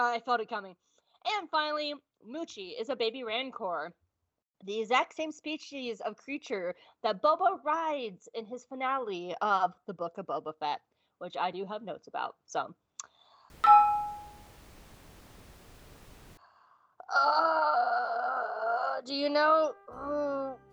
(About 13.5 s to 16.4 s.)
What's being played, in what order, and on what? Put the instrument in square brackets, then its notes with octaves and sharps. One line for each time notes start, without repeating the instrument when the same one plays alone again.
[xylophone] G#5 E6